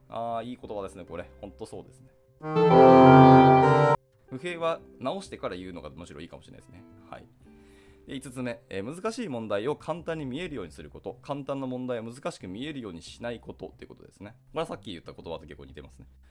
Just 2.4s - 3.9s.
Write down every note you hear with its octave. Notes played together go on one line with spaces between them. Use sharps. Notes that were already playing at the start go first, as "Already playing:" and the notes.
D#3
E3 A4
F2 C3 G4 B4 C5 B5
C#3 B4 F6
D3 A#4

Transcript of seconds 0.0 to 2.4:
ああ、いい言葉ですね、これ。ほんとそうですね。